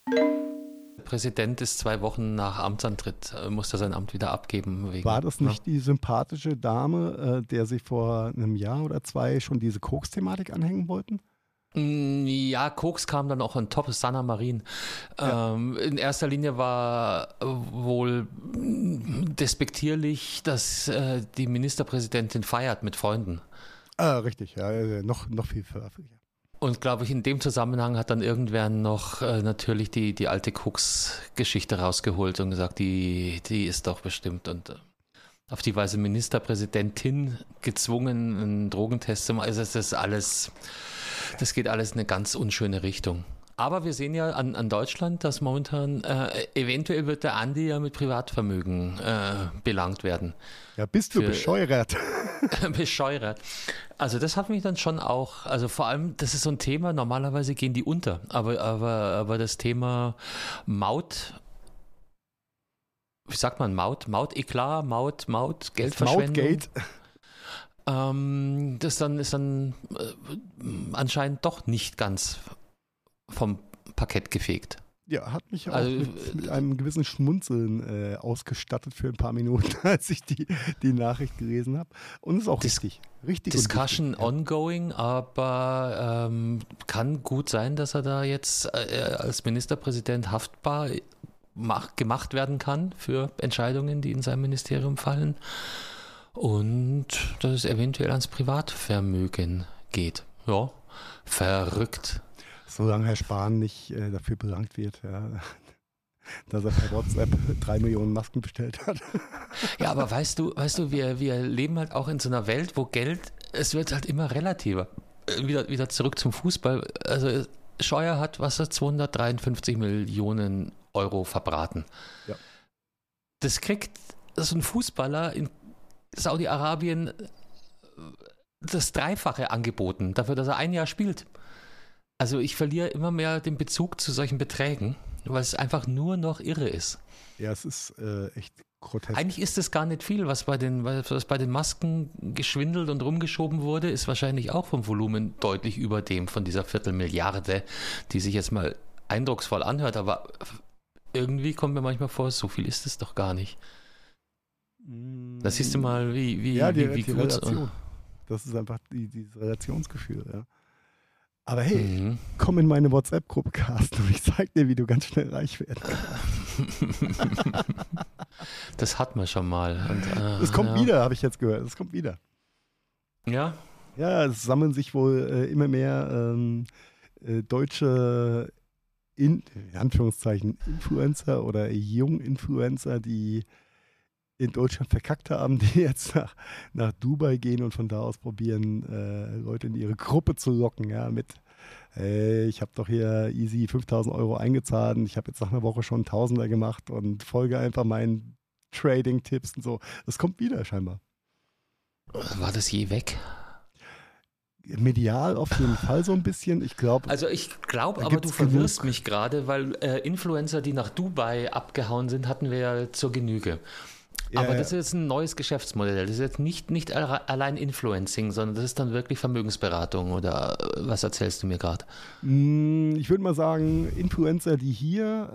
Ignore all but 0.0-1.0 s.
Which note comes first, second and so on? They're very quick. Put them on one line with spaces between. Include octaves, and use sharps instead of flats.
C4 A#4 D#5 D4